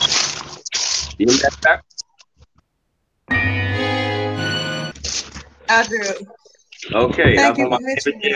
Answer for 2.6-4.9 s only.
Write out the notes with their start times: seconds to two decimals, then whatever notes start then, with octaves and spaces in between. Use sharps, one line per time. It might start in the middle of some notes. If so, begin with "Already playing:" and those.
3.31 G2 B3 C4 A#6 D7
3.71 G#2 C4 G#4
4.38 D#2 F3 F#6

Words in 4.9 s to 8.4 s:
I do. Okay, Thank you for